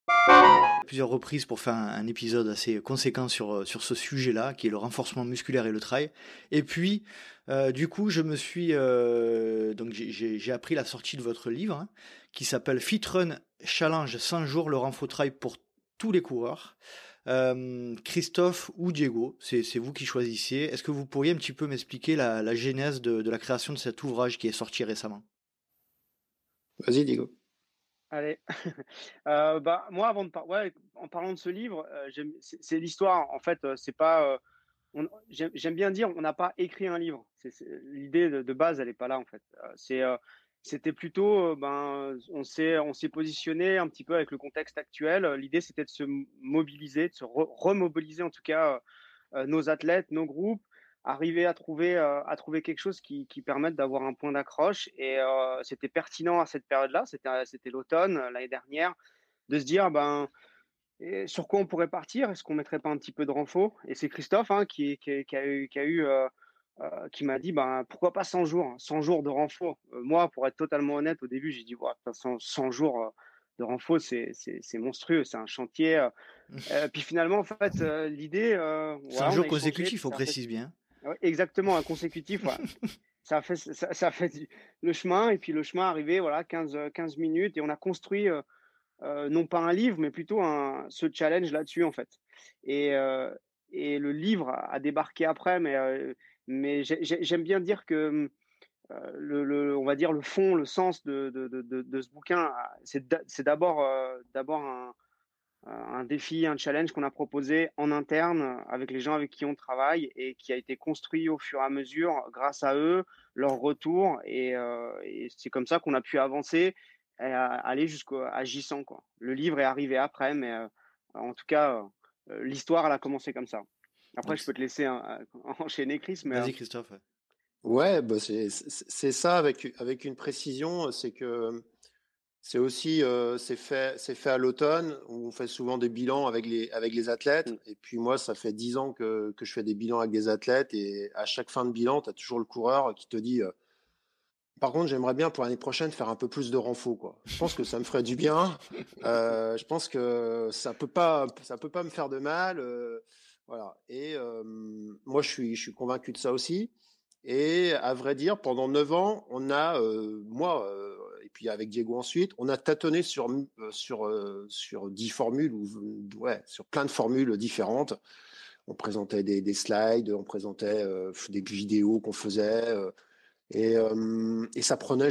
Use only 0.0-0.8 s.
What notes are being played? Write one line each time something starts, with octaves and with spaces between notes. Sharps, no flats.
F5 D6
D4 F#4 C5 F#5 D6
D2 A#5 B5
G#5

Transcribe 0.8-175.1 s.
plusieurs reprises pour faire un, épisode assez conséquent sur euh, sur ce sujet-là, qui est le renforcement musculaire et le trail. Et puis, euh, du coup, je me suis euh, donc j'ai appris la sortie de votre livre, hein, qui s'appelle Fit Run Challenge 100 jours le renfort trail pour tous les coureurs. Christophe ou Diego, c'est vous qui choisissez. Est-ce que vous pourriez un petit peu m'expliquer la, la genèse de, de la création de cet ouvrage qui est sorti récemment? Vas-y, Diego. Allez, euh, bah moi avant de par ouais, en parlant de ce livre, euh, c'est l'histoire. En fait, euh, c'est pas. Euh, J'aime bien dire, on n'a pas écrit un livre. L'idée de, de, base, elle est pas là en fait. c'est c'était plutôt, ben, on s'est on s'est positionné un petit peu avec le contexte actuel. L'idée, c'était de se mobiliser, de se remobiliser en tout cas nos athlètes, nos groupes, arriver à trouver euh, à trouver quelque chose qui, qui permette d'avoir un point d'accroche. Et euh, c'était pertinent à cette période-là. C'était c'était l'automne euh, l'année dernière de se dire ben sur quoi on pourrait partir? Est-ce qu'on mettrait pas un petit peu de renfort? Et c'est Christophe hein, qui, qui, qui, a eu qui a eu qui m'a dit ben pourquoi pas 100 jours 100 jours de renfort? Moi pour être totalement honnête au début j'ai dit ouais, 100, 100 jours de renfort c'est c'est monstrueux c'est un chantier puis finalement en fait l'idée c'est un jour consécutif on précise bien exactement, un consécutif. ça a fait, ça, ça, fait le chemin et puis le chemin arrivé, voilà, 15, 15 minutes et on a construit euh, euh, non pas un livre, mais plutôt un, ce challenge là-dessus en fait. Et, euh, et le livre a débarqué après, mais, euh, mais j'aime bien dire que euh, le, le, on va dire le fond, le sens de, de, de, de ce bouquin, c'est d'abord d'abord un un défi, un challenge qu'on a proposé en interne avec les gens avec qui on travaille et qui a été construit au fur et à mesure grâce à eux, leur retour et, euh, et c'est comme ça qu'on a pu avancer et aller jusqu'au agissant quoi. Le livre est arrivé après, mais euh, en tout cas l'histoire elle a commencé comme ça. Après je peux te laisser enchaîner Chris, mais vas-y Christophe. Ouais, bah c'est c'est ça avec avec une précision, c'est que c'est aussi euh, c'est fait c'est fait à l'automne où on fait souvent des bilans avec les avec les athlètes mm. et puis moi ça fait dix ans que que je fais des bilans avec des athlètes et à chaque fin de bilan tu as toujours le coureur qui te dit euh, par contre j'aimerais bien pour l'année prochaine faire un peu plus de renfort quoi. Je pense que ça me ferait du bien. Euh, je pense que ça peut pas ça peut pas me faire de mal euh, voilà et euh, moi je suis je suis convaincu de ça aussi. Et à vrai dire, pendant neuf ans, on a, euh, moi, euh, et puis avec Diego ensuite, on a tâtonné sur euh, sur euh, sur dix formules ou ouais, sur plein de formules différentes. On présentait des, des slides, on présentait euh, des vidéos qu'on faisait. et, et ça prenait